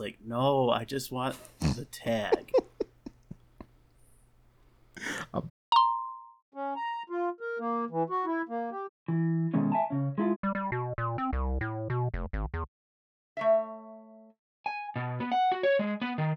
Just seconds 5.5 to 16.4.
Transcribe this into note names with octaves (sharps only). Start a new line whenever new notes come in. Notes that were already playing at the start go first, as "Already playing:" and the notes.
A#5 C6
C#4
A#5
F4
A#4
A#3
E3
F#4
E4
A#3
G4
E3
B2 D#3 G#3 A3 C#4
E5 G#5 A5
C#3 C#4
G#3 E4 F4
G3
G3
B2
A#2
C4
C2
A2
B2
F1
G#1
E2
A3 C#5 E5
G#5
B2
B3
F#5
F#4
C#5
G#3
B3
D#3